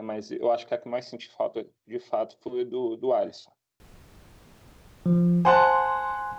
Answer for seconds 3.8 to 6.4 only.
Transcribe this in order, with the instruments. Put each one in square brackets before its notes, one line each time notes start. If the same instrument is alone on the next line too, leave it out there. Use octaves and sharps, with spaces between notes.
[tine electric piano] F3
[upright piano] C5 F#5 A5 [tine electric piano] G#5 C6 F#6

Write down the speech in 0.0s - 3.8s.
mas eu acho que a que mais senti falta, de fato, foi do, do Alisson.